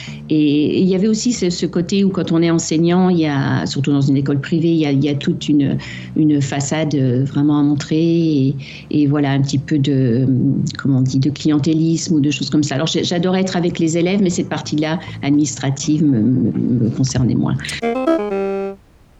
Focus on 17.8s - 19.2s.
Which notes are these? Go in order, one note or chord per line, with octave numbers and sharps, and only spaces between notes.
A#3
C4
E4
G#3
G3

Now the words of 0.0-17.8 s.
Et, il y avait aussi ce, côté où quand on est enseignant, il y a, surtout dans une école privée, il y a, toute une, une façade vraiment à montrer et, et, voilà un petit peu de, comment on dit, de clientélisme ou de choses comme ça. Alors j'adorais être avec les élèves, mais c'est partie-là administrative me, concernait moins.